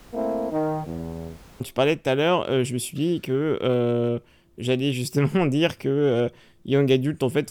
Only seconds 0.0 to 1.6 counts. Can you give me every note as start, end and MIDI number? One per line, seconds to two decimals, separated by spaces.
0.14 0.50 57
0.14 0.50 58
0.14 0.50 60
0.14 0.50 64
0.52 0.81 51
0.87 1.32 40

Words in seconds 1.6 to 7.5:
tu parlais tout à l'heure, euh, je me suis dit que euh, j'allais justement dire que Young Adult, en fait,